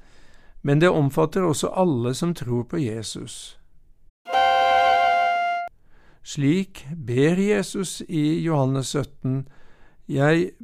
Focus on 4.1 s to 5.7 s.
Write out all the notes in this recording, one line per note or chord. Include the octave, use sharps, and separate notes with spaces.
C5 F5 G5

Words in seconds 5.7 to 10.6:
Slik ber Jesus i Johannes 17, Jeg